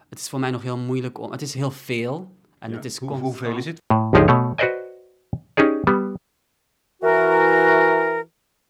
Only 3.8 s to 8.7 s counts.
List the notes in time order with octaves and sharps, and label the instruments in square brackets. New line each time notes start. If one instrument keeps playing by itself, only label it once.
[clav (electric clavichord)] A2
G1 C#2 F3 D#4 G4 G#4
B2 A3 C#5
F#4 B4 C5 D5 D#5 G#5
C#4 D#4 G4 G#4 D5
G3 B3
[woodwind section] E3 F#4 A#4